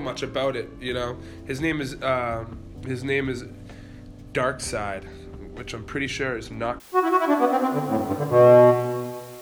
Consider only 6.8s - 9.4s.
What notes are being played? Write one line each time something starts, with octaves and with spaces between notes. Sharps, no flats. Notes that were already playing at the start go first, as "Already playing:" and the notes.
F#4
E4
F#4
E4
D4
B3
C4
C4
D3
A2
G2
G2
D3
B2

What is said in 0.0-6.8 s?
much about it. You know, his name is uh, his name is Darkseid, which I'm pretty sure is not